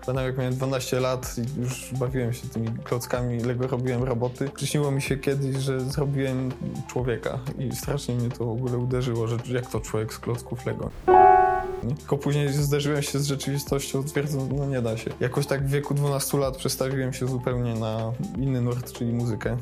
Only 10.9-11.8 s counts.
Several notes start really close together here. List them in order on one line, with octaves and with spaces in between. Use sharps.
F#4 F#5 G#5 E5 G4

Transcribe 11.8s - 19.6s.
nie? Tylko później zderzyłem się z rzeczywistością, stwierdząc, no nie da się. Jakoś tak w wieku 12 lat przestawiłem się zupełnie na inny nurt, czyli muzykę.